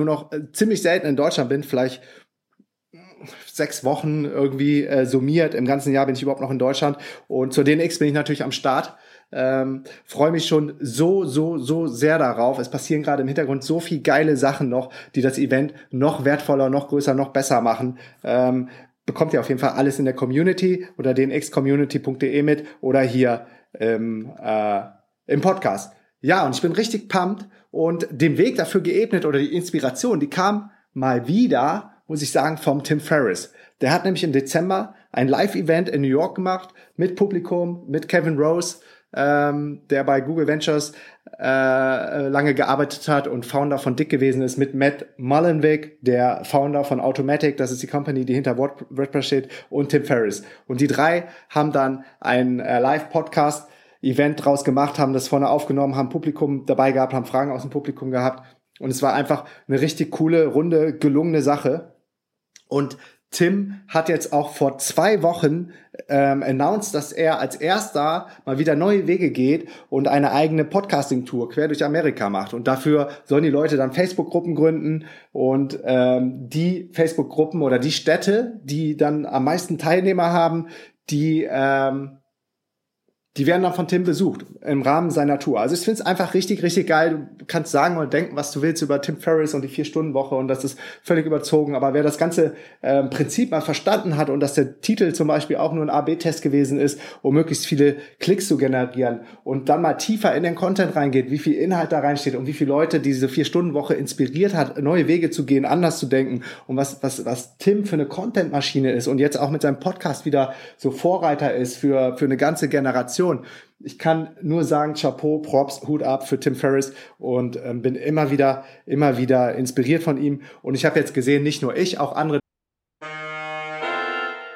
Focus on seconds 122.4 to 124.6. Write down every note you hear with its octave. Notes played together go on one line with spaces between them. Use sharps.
D#3
B3 C4 E4 F4 A4 A#4